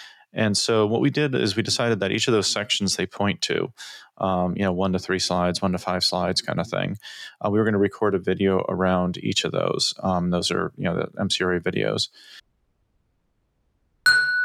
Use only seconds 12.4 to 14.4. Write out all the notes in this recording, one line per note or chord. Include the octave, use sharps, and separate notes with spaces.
F#6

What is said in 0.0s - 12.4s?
And so what we did is we decided that each of those sections they point to, um, you know, one to three slides, one to five slides, kind of thing. Uh, we were going to record a video around each of those. Um, those are you know the MCRA videos.